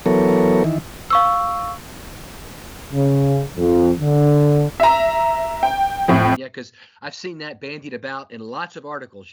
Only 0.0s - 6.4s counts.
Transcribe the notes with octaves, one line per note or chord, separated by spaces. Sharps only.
E3 F#3 B3 A4 A#4 C#5
D#3 E3
F5 C#6 E6
C#3
F2
D3
E5 A#5
G5
F2 A2